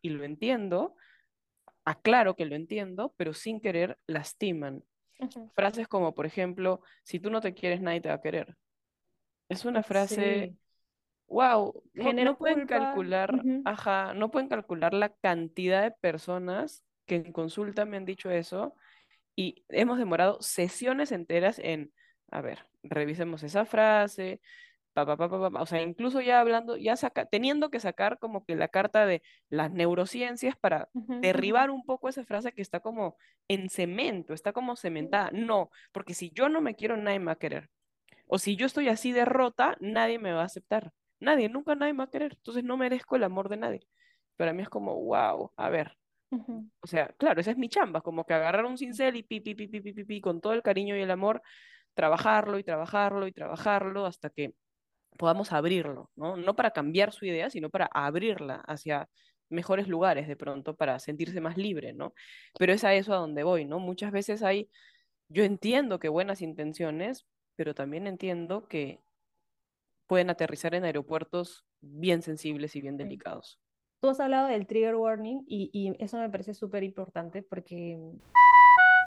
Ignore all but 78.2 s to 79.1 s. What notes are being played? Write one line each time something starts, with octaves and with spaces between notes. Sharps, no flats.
B5
B5
F#5